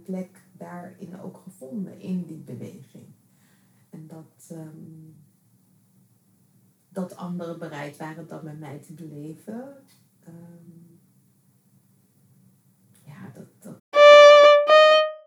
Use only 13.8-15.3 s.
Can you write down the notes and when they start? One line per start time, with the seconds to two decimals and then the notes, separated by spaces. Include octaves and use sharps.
13.96 D5
14.68 D#5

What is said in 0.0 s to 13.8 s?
plek daarin ook gevonden, in die beweging. En dat, ehm, dat anderen bereid waren dat met mij te beleven. Ehm, ja, dat, dat